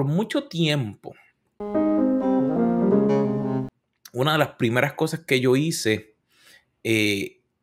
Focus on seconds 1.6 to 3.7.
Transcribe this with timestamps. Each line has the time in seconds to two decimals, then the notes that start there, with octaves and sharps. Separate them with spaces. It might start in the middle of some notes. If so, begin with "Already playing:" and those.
Already playing: G#3
1.74 D#4
1.98 C4
2.21 G3 C4
2.40 C#3
2.49 D#3
2.55 F3 A#3
2.81 G3
2.91 C#3 G#3
3.09 C#3
3.25 C3
3.37 C#3
3.43 C3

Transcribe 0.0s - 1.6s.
mucho tiempo,